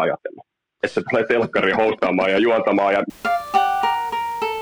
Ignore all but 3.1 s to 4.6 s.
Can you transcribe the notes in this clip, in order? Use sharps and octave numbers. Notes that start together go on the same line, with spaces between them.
D5 F5
G4 F#5
A#4
A#4
A4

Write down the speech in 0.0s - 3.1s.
ajatellut että se tulee telkkari hostaamaan ja juontamaan ja,